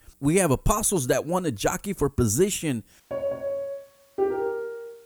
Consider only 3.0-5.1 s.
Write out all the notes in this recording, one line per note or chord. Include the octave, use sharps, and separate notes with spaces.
C#5
C#5
G4
A#4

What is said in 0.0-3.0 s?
We have apostles that want to jockey for position